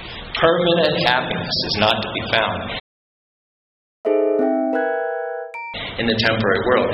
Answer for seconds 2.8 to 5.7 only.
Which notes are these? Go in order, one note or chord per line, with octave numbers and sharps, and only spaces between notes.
D#4 G#4 A4 C5 D#5 E5
C4 D#4 E5 G5
A#4 B4 E5 G5 F#6 G#6
A#5 D7